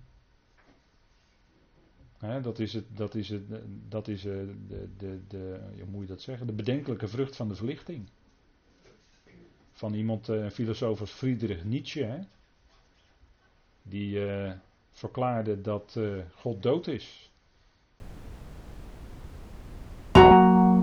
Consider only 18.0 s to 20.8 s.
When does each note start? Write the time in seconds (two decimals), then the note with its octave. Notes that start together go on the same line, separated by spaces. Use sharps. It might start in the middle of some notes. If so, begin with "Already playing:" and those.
20.15 E1 B1 E2 F#4 A#5
20.31 F#3 A#3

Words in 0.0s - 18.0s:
Dat is, het, dat is, het, dat is eh, de, de, de, hoe moet je dat zeggen, de bedenkelijke vrucht van de verlichting. Van iemand, een eh, filosoof als Friedrich Nietzsche, die uh, verklaarde dat God dood is.